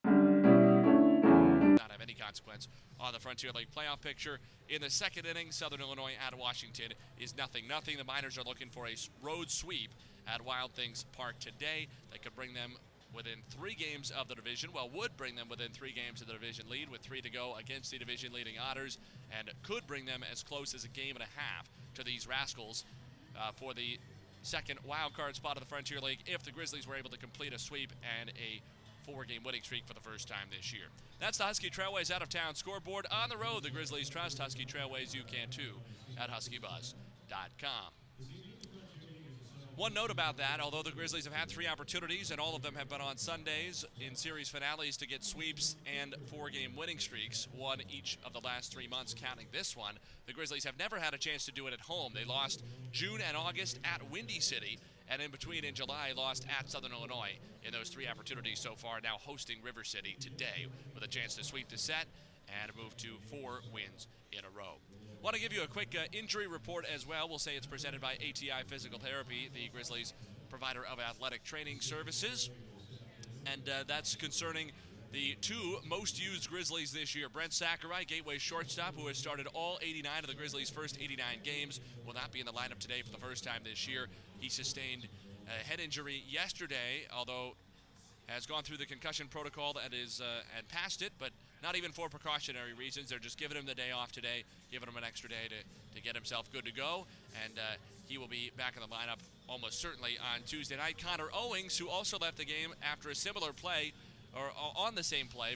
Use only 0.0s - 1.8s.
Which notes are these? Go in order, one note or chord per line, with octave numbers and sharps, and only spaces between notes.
F#2 D3 G3
B2 G3 C#4 E4
D3 A3 C#4 E4
E2 C#3 F#3 A3 E4
G3 D4